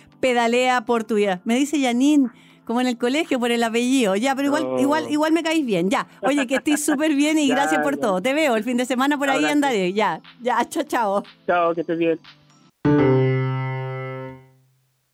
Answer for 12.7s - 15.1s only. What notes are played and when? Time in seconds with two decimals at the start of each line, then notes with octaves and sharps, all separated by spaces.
12.85 D3
12.98 C3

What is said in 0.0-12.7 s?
Pedalea por tu vida. Me dice Janine, como en el colegio por el apellido. Ya, pero igual, Oh. igual, igual me caís bien. Ya. Oye, que estés súper bien y Ya, gracias por ya. todo. Te veo el fin de semana por ahí andaré. Ya, ya, chao, chao. Chao, que estés bien.